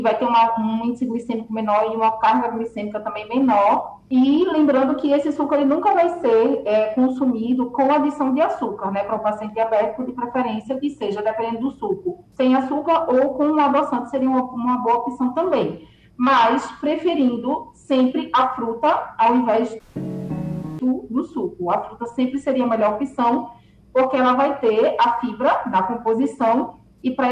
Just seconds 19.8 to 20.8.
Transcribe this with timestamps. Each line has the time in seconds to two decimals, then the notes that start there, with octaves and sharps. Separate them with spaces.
19.96 C#3 F#3 A3 D#4
20.29 D#2 D#3 F#3 C#4 F#4
20.64 D#3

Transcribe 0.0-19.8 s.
vai ter uma, um índice glicêmico menor e uma carga glicêmica também menor. E lembrando que esse suco ele nunca vai ser é, consumido com adição de açúcar, né, para o paciente diabético, de preferência que seja, dependendo do suco, sem açúcar ou com um adoçante seria uma, uma boa opção também. Mas preferindo sempre a fruta ao invés